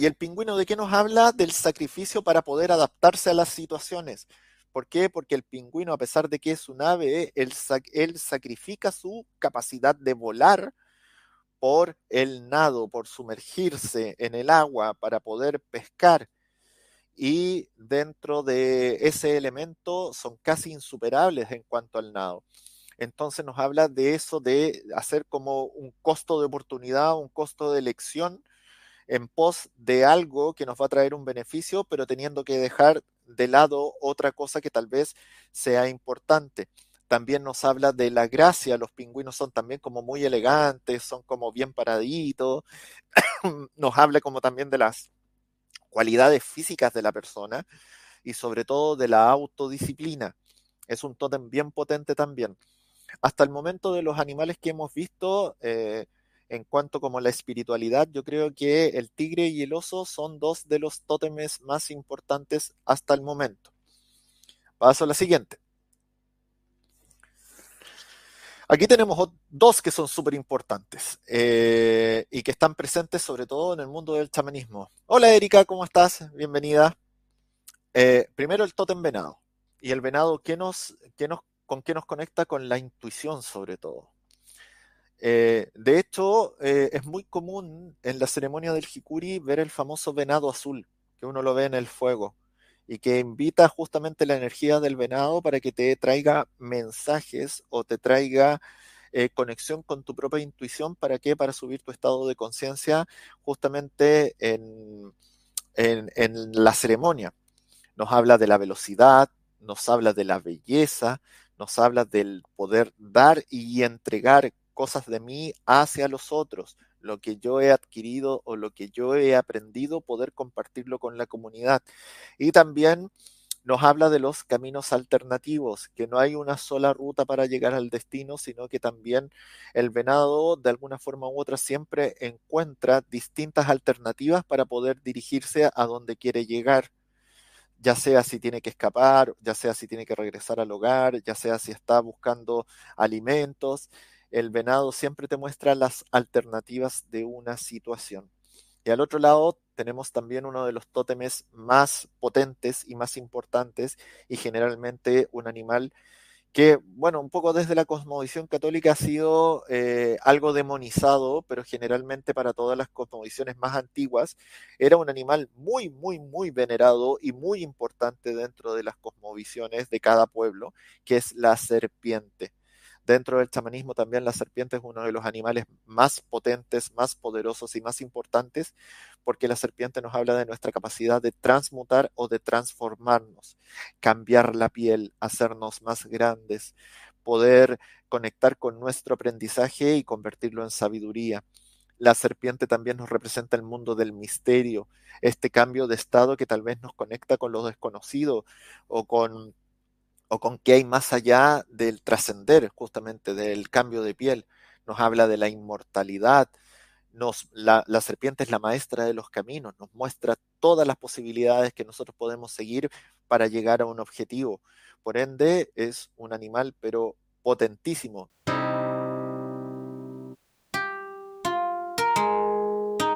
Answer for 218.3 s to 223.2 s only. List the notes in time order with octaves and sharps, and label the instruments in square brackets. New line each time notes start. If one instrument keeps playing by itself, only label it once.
[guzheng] C3 G3 D#4 E4
G4
F4
A#4
G#3
D#4